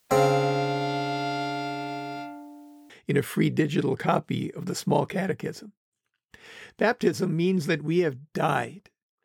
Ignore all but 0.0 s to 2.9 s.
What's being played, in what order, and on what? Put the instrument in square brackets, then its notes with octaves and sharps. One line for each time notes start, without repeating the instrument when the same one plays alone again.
[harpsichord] C#3 C4 [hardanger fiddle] D4 F5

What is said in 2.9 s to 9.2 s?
in a free digital copy of the Small Catechism. Baptism means that we have died.